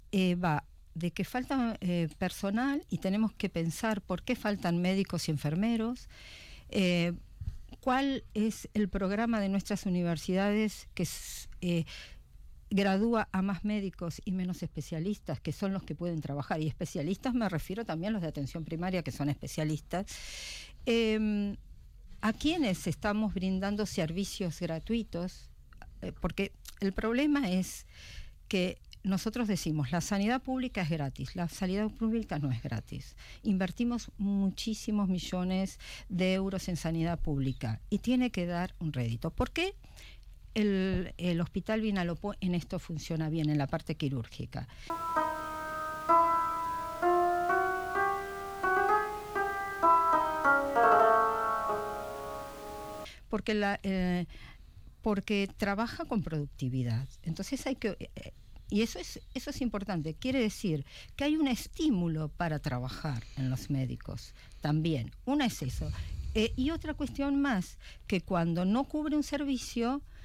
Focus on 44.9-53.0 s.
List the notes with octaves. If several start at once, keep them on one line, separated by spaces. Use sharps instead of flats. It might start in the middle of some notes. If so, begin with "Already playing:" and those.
Already playing: E4
D#4
E4
F4
F#4
G4
F#4
G4
G#4
G4
E4
D#4
C#4
A#3
A3
G#3
A3
G#3